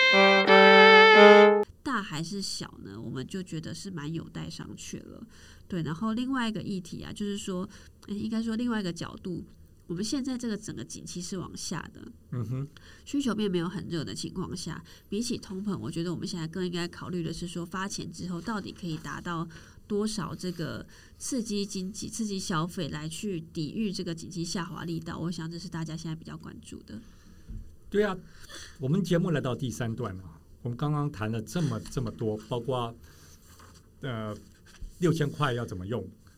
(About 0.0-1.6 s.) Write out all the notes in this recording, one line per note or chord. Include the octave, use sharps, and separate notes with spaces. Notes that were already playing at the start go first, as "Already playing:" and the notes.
Already playing: C5
G3
G3 A4
G#3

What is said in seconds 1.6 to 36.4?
大还是小呢？我们就觉得是蛮有待商榷了。对，然后另外一个议题啊，就是说，应该说另外一个角度，我们现在这个整个景气是往下的，嗯哼，需求面没有很热的情况下，比起通膨，我觉得我们现在更应该考虑的是说，发钱之后到底可以达到多少这个刺激经济、刺激消费，来去抵御这个景气下滑力道。我想这是大家现在比较关注的。对啊，我们节目来到第三段了。我们刚刚谈了这么这么多，包括呃六千块要怎么用，